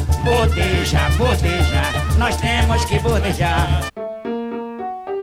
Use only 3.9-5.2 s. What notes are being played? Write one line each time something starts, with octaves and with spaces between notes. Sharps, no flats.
A3
A#3
A#3
F#4
G4